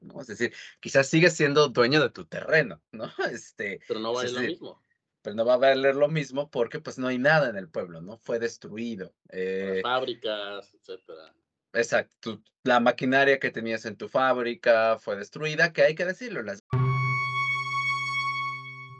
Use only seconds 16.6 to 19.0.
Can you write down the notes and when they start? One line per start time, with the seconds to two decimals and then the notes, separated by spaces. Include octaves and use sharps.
16.73 C3 C#6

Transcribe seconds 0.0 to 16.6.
¿no? Es decir, quizás sigues siendo dueño de tu terreno, ¿no? Este, Pero no vale lo mismo. pero no va a valer lo mismo porque pues no hay nada en el pueblo, ¿no? Fue destruido. Eh, fábricas, etcétera. Exacto, la maquinaria que tenías en tu fábrica fue destruida, que hay que decirlo, las